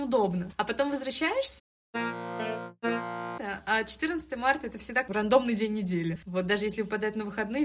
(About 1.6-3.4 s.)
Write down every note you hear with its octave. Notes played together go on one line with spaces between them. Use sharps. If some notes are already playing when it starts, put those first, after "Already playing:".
A#2 F3 A#3
A3
A#2 F3 A#3